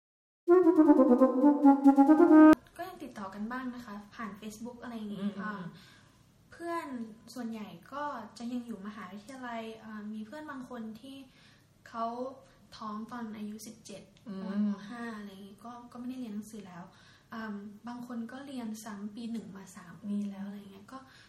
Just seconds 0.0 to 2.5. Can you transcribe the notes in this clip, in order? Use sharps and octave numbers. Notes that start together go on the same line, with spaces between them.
F4
F#4
E4
D#4
D4
C4
B3
C4
D4
C#4
C#4
C#4
D#4
F4
D#4